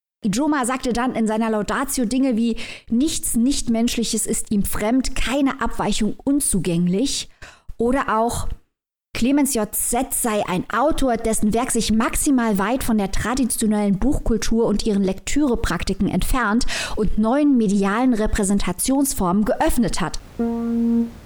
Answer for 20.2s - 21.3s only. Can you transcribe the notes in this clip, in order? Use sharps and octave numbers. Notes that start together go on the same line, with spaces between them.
A#3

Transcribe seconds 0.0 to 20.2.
Ijoma sagte dann in seiner Laudatio Dinge wie nichts Nichtmenschliches ist ihm fremd, keine Abweichung unzugänglich oder auch Clemens J. Setz sei ein Autor, dessen Werk sich maximal weit von der traditionellen Buchkultur und ihren Lektürepraktiken entfernt und neuen medialen Repräsentationsformen geöffnet hat.